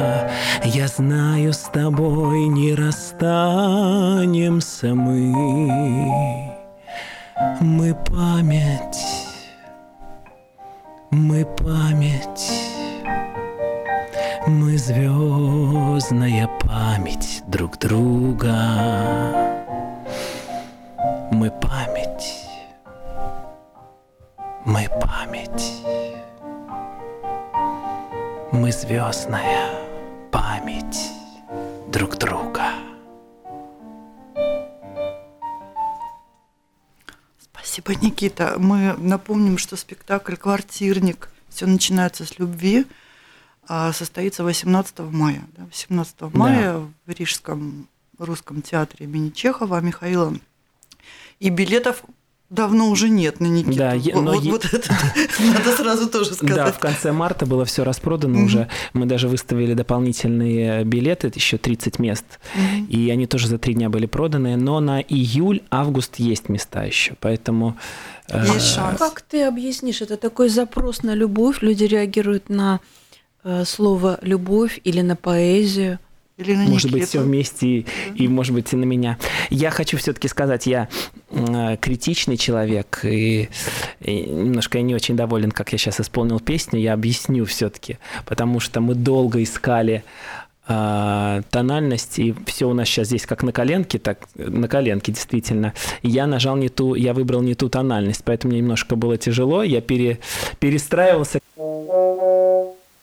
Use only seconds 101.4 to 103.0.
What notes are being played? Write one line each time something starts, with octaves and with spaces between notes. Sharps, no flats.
D#3
F#3
F#3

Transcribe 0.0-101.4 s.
Я знаю, с тобой не расстанемся мы Мы память, мы память мы звездная память друг друга. Мы память. Мы память. Мы звездная память друг друга. Спасибо, Никита. Мы напомним, что спектакль «Квартирник. Все начинается с любви» а состоится 18 мая. 18 мая да. в Рижском русском театре имени Чехова а Михаила и билетов давно уже нет на Никиту. Да, но вот, е... вот это надо сразу тоже сказать. Да, в конце марта было все распродано mm-hmm. уже. Мы даже выставили дополнительные билеты, еще 30 мест. Mm-hmm. И они тоже за три дня были проданы. Но на июль-август есть места еще. Поэтому... Э, есть шанс. Как ты объяснишь? Это такой запрос на любовь. Люди реагируют на э, слово «любовь» или на поэзию. Или на может быть, все вместе, и, и, может быть, и на меня. Я хочу все-таки сказать, я э, критичный человек, и, и немножко я не очень доволен, как я сейчас исполнил песню, я объясню все-таки, потому что мы долго искали а, тональность, и все у нас сейчас здесь как на коленке, так на коленке действительно. Я нажал не ту, я выбрал не ту тональность, поэтому мне немножко было тяжело. Я пере, перестраивался